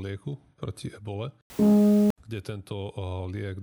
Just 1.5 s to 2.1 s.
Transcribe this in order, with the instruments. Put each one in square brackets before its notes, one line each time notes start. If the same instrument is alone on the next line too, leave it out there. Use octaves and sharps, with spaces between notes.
[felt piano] G#3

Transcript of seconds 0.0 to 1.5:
lieku proti ebole,